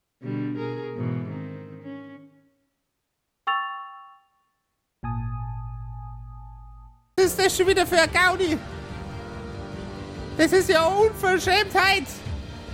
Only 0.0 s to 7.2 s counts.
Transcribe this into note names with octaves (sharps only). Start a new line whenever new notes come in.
B2 D3 G3
B2 G#4 A#4
G#2 B2 E3
D#3 C4
C#4
G5 C#6 E6 A6 F7
G#1 A#2 G#5 A5 D#6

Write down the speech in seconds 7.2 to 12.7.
ist das schon wieder für ein Gaudi? Das ist ja Unverschämtheit!